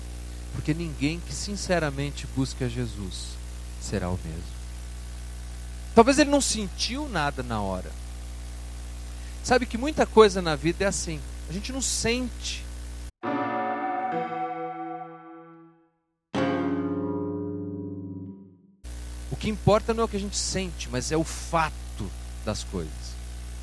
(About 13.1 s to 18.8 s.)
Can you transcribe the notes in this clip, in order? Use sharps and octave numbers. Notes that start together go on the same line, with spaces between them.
A#2 C#3 D4 F#5
E3
G2 C#3 F3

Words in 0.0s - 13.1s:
Porque ninguém que sinceramente busca Jesus será o mesmo. Talvez ele não sentiu nada na hora. Sabe que muita coisa na vida é assim. A gente não sente.